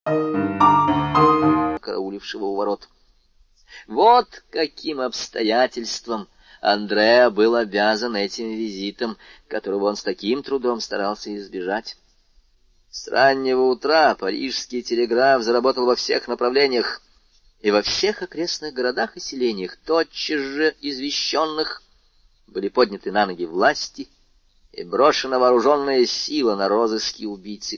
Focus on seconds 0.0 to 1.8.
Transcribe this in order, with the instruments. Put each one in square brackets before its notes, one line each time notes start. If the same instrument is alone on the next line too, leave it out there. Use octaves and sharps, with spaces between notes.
[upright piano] D#3 D#5
G2
D3 A#5 D6
D2
D#3 C6 D#6
D#2